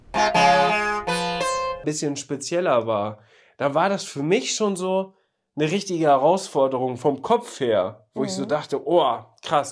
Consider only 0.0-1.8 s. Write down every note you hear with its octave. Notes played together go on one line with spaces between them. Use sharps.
C3 G#3 F4
C#3 F3 G#3
G#3
F3 B4
C5